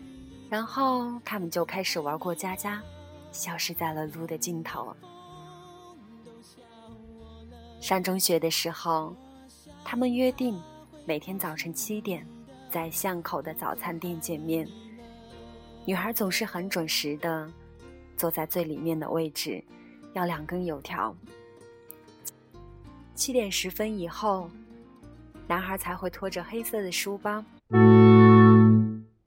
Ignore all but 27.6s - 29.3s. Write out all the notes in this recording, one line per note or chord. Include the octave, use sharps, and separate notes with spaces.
A2 F#4 A4